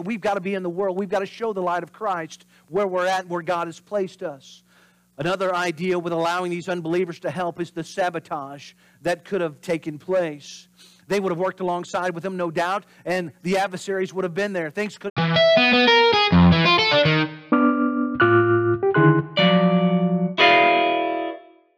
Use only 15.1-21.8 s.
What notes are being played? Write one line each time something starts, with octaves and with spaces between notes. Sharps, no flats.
E3
E5
B3
B3
A#4
G#4
F2
E3
F4
A4
D4
D#3
B3 D4 D6 F6
A2 F4 D6 F6 F#6
G4
D3 D#3 E4 G#4 C6 F#6
F3 F#3 D5
E4 F#4 G#4 B4 D5 F5